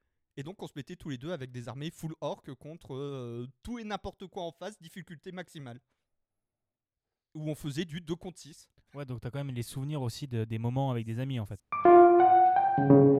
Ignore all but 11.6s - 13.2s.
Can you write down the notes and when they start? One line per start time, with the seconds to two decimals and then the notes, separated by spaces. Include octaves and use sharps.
11.72 D6
11.85 F4
12.20 F#5
12.56 G5
12.78 C#3
12.90 C#3